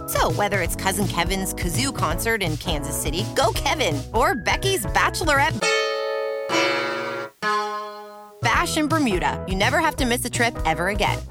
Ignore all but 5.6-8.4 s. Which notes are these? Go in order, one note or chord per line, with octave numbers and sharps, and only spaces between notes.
C#4 A4 D#5
A#2 C#3 E4
G#3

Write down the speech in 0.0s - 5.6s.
So, whether it's Cousin Kevin's Kazoo concert in Kansas City, go Kevin, or Becky's Bachelorette